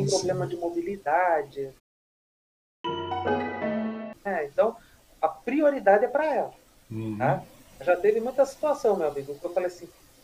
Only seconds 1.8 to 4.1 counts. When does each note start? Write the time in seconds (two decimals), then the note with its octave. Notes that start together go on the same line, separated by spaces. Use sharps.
2.84 F#2 F4 A#4 F#7
3.11 F#5
3.25 A#3 B3 G#4 B4 C#5
3.40 B6
3.62 A3 D#5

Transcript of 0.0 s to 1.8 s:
um problema de mobilidade.